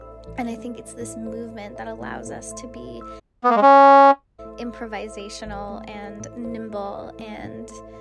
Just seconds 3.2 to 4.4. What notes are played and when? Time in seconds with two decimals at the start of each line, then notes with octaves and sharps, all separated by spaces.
3.44 B3
3.50 A#3
3.56 G#3
3.62 C#4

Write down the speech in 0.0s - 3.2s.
And I think it's this movement that allows us to be